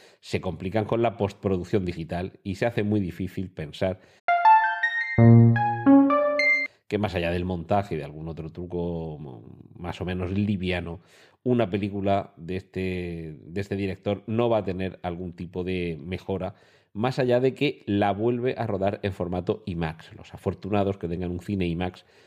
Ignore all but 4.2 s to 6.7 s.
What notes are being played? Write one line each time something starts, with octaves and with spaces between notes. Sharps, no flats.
F5
A5
G6
A#6
C7
A#2
G#5
C#4
D5
C7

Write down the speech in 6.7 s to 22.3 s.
que más allá del montaje y de algún otro truco más o menos liviano, una película de este, de este director no va a tener algún tipo de mejora, más allá de que la vuelve a rodar en formato IMAX. Los afortunados que tengan un cine IMAX